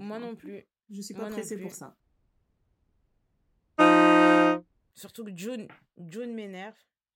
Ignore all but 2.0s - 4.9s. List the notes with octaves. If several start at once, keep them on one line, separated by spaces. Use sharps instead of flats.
F3 D#4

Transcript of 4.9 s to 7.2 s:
Surtout que June, June m'énerve.